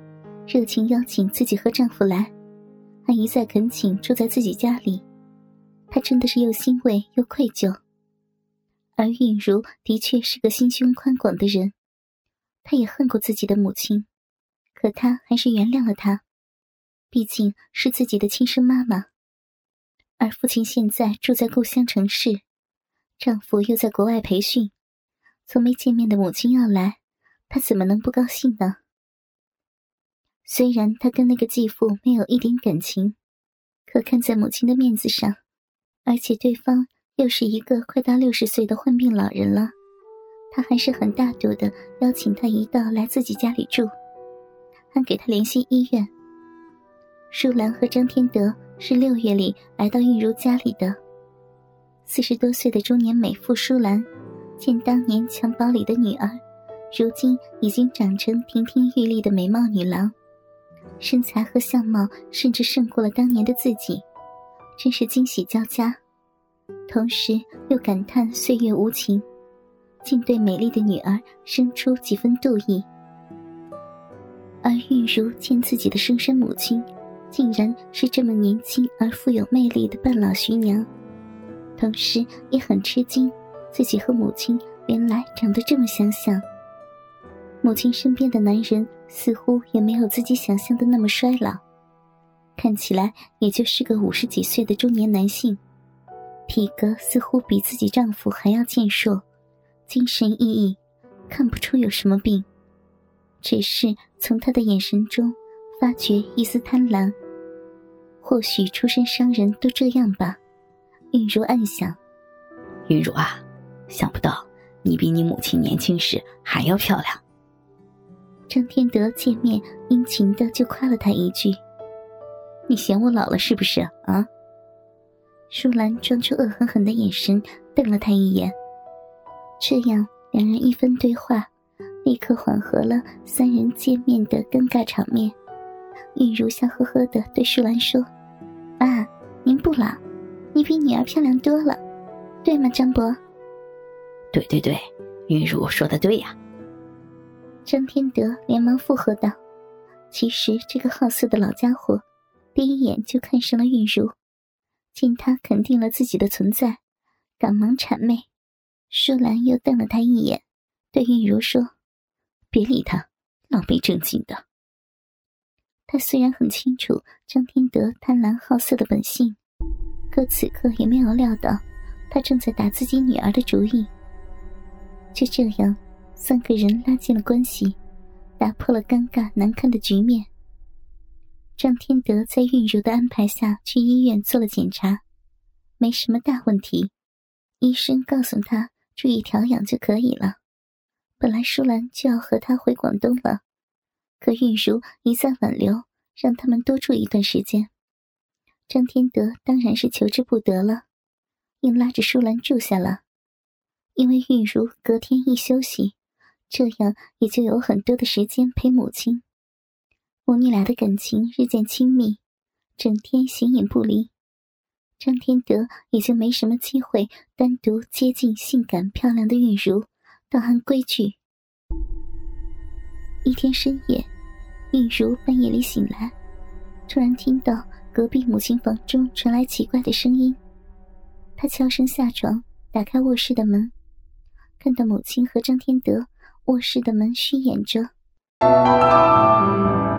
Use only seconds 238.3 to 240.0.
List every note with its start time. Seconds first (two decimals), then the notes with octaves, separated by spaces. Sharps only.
238.41 B2 E5 A5
238.65 B3 G5 B5
238.81 E6
238.90 E4 A5 D6
239.15 A2
239.40 G3
239.64 A1